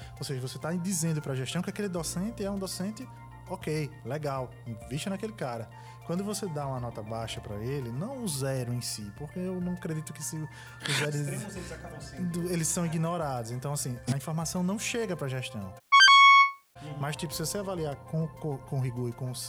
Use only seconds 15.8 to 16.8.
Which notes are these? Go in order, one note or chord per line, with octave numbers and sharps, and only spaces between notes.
C#6
G6
C#6